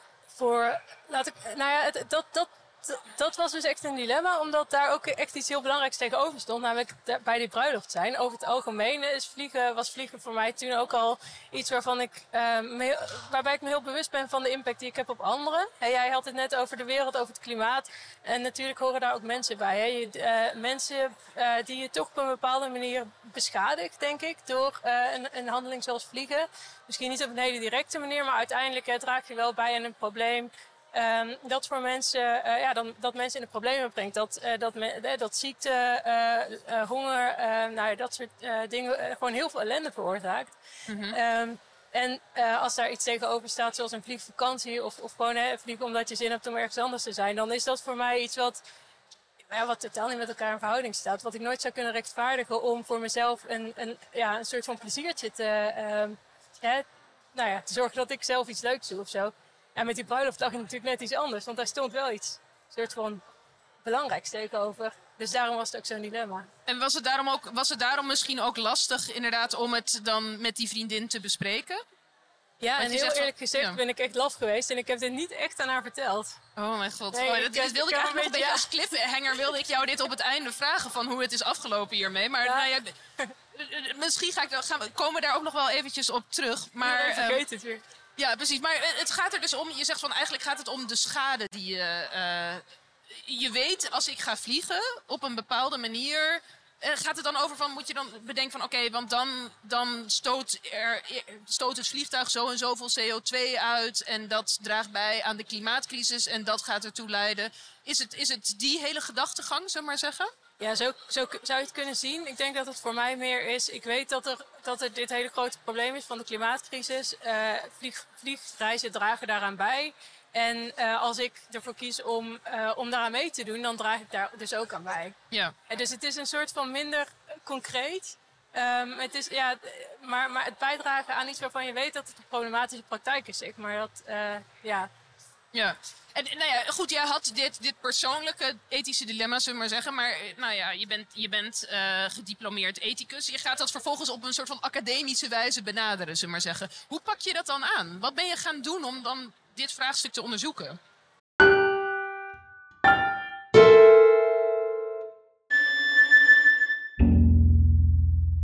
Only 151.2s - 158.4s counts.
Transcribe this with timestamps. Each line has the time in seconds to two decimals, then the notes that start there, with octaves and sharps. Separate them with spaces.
151.40 G4 F#6
152.84 G5 F6 A6
153.54 A4 A#4 C5 C#5 E5 G#5
155.51 A6
156.99 B1 E2 A#3 C#4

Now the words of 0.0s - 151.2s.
voor. Laat ik. Nou ja, dat, dat, dat was dus echt een dilemma, omdat daar ook echt iets heel belangrijks tegenover stond. Namelijk bij die bruiloft zijn. Over het algemeen is vliegen, was vliegen voor mij toen ook al iets waarvan ik, eh, heel- waarbij ik me heel bewust ben van de impact die ik heb op anderen. Jij had het net over de wereld, over het klimaat. En natuurlijk horen daar ook mensen bij. Hè. Je, eh, mensen eh, die je toch op een bepaalde manier beschadigt, denk ik, door eh, een, een handeling zoals vliegen. Misschien niet op een hele directe manier, maar uiteindelijk draag je wel bij aan een probleem. Ehm, dat voor mensen, eh, ja, dan, dat mensen in de problemen brengt. Dat, eh, dat, me- eh, dat ziekte, honger, nou, dat soort dingen gewoon heel veel ellende veroorzaakt. Ehm, en als daar iets tegenover staat, zoals een vliegvakantie of, of gewoon hè, vliegen omdat je zin hebt om ergens anders te zijn, dan is dat voor mij iets wat, ja, wat totaal niet met elkaar in verhouding staat. Wat ik nooit zou kunnen rechtvaardigen om voor mezelf een, een, ja, een soort van pleziertje te, ehm, hè, nou ja, te zorgen dat ik zelf iets leuks doe of zo. En met die bruiloft dacht ik natuurlijk net iets anders, want daar stond wel iets. Soort van belangrijk steek over. Dus daarom was het ook zo'n dilemma. En was het, daarom ook, was het daarom misschien ook lastig inderdaad om het dan met die vriendin te bespreken? Ja, Want en heel van- eerlijk gezegd ja. ben ik echt laf geweest. En ik heb dit niet echt aan haar verteld. Oh mijn god. Nee, Oh, dat, wilde ik eigenlijk nog een beetje als cliffhanger wilde ik jou dit op het einde vragen van hoe het is afgelopen hiermee. Maar Ja. nou ja, misschien ga ik, gaan we, komen we daar ook nog wel eventjes op terug. Maar, ik ehm, vergeet het weer. Ja, precies. Maar het gaat er dus om, je zegt van eigenlijk gaat het om de schade die je. eh, je weet als ik ga vliegen op een bepaalde manier. eh, gaat het dan over van, moet je dan bedenken van oké, want dan, dan stoot, er, stoot het vliegtuig zo en zoveel CO2 uit. En dat draagt bij aan de klimaatcrisis en dat gaat ertoe leiden. Is het, is het die hele gedachtegang, zullen maar zeggen? Ja, zo, zo zou je het kunnen zien. Ik denk dat het voor mij meer is. Ik weet dat er, dat er dit hele grote probleem is van de klimaatcrisis. Eh vlieg, vliegreizen dragen daaraan bij. En eh, als ik ervoor kies om, eh, om daaraan mee te doen, dan draag ik daar dus ook aan bij. Ja. En dus het is een soort van minder concreet. Ehm, het is, ja, maar, maar het bijdragen aan iets waarvan je weet dat het een problematische praktijk is. Zeg maar dat, ja, Ja. En nou ja, goed, jij had dit, dit persoonlijke ethische dilemma, zullen we maar zeggen. Maar eh, nou ja, je bent, je bent eh, gediplomeerd ethicus. Je gaat dat vervolgens op een soort van academische wijze benaderen, zullen we maar zeggen. Hoe pak je dat dan aan? Wat ben je gaan doen om dan dit vraagstuk te onderzoeken?